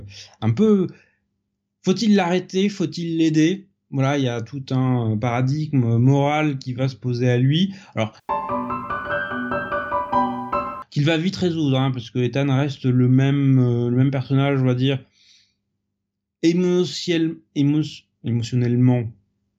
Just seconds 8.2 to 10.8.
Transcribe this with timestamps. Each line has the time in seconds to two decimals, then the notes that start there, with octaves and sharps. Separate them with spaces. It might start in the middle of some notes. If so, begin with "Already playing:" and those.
8.29 A5 C6
8.49 B2 B5 D6
8.70 C6 E6
8.90 D6 F#6
9.05 F#6
9.10 E6 G6
9.31 B2 D6 F#6
9.51 E6 G6
9.72 D6 F#6
9.91 B5 D6
10.12 B2 G5 B5
10.52 C6 E6